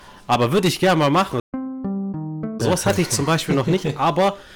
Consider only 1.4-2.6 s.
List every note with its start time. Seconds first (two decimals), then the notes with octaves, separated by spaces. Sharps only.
1.54 C4
1.84 G3
2.14 D#3
2.43 A3